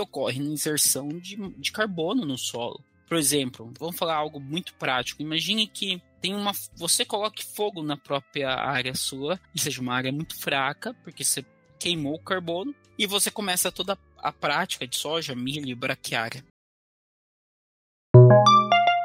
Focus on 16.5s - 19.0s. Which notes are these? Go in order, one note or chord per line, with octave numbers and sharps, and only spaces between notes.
B2
G#3
D6
F5
F5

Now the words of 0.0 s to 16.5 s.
ocorre na inserção de, de carbono no solo. Por exemplo, vamos falar algo muito prático. Imagine que tem uma, você coloque fogo na própria área sua, e seja uma área muito fraca, porque você queimou o carbono, e você começa toda a prática de soja, milho e braquiária.